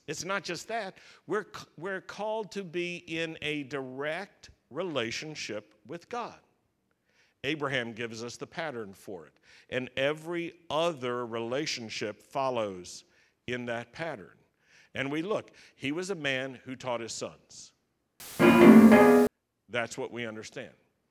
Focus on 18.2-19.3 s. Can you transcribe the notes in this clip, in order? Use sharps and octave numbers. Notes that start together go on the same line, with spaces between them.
F3 A#3 C#4 E4 F4
A3 A#3 C4 D4 G4
B3 G#4 D5 D#5 F5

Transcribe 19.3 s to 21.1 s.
That's what we understand.